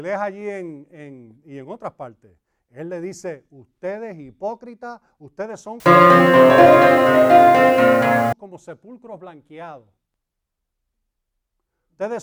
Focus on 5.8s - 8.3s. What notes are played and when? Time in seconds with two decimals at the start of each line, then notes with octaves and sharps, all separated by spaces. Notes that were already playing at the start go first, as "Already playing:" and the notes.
5.86 F3 C#5
6.10 C4
6.34 C3 C5
6.50 C#5
6.58 F4
6.66 D#5
6.82 C4 D#5
6.97 D#5
7.06 C3
7.14 D#5
7.30 F4 F5
7.54 C4
7.78 A#2
8.02 A#2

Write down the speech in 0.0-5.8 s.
lees allí en, y en otras partes, él le dice, ustedes hipócritas, ustedes son